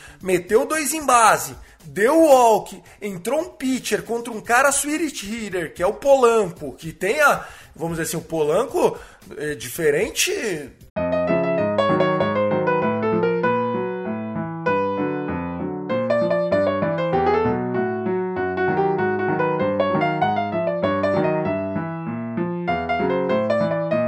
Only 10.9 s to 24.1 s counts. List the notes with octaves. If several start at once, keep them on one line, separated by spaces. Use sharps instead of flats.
F2 D#5
D#5
C#3 F3 E5
E5
G#2 D#5
C#5
D#3 F#3
C#5
G#2 C#5
C5
D#3 F#3 C5
B4
A2 B4
A4
F3
A#4
A#2 B4
F#3
A2
E3
G2 B4
D3 F#3
F2
D3 F#3
A#2 C5
D5
F3
D5
G2 D5
C#5
E3 D5
C5
E2 G4
G#4
A4
B2 F#3
A2 F#4
F#3
F#2 F#4
F#4
D#3 F#3
G4
G#2 F#4
F#4
D#3 F#3
B4
G2 C5
C#5
D#3 F#3
F5
G#2 F#5
F5
F3 E5
D5
G2 C#5
D5
D#3 F#3
D#5
G2 E5
E3
A#2
F3
E2 F5
F5
C#3 F#3
C5
A2 C5
D5
E3
D5
A#2 D#5